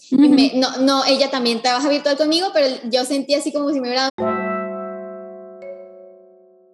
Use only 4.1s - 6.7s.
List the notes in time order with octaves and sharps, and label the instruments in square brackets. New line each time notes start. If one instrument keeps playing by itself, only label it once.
[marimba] G3 A3 [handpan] F#4 C5 E5
[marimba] C#5